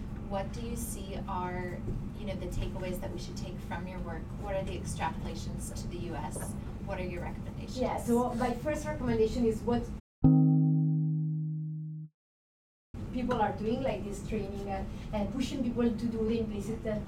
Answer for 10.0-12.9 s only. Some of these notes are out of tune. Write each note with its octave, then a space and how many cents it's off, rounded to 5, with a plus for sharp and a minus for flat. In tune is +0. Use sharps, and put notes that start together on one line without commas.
D#3 +0 C4 +0